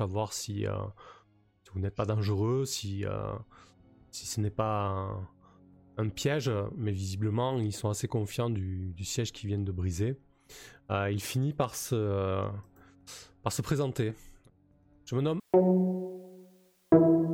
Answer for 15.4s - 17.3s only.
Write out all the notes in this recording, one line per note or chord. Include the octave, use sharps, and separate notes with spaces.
F#3
E3 E4